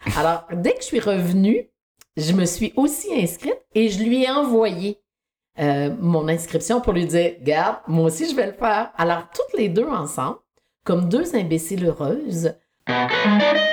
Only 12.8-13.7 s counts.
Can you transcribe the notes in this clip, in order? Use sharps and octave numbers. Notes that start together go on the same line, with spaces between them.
B2
A4 B4
G#3
D#4 D5
D#5